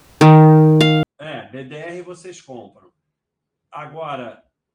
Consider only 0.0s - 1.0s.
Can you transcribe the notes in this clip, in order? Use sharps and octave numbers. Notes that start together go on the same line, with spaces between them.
D#3
F5